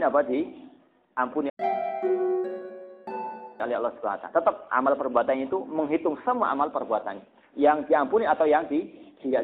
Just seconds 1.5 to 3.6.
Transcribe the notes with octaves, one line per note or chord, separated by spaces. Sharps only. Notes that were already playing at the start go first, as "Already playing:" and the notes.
E5 F5 G5
F#4 B4
C#5
B4 A5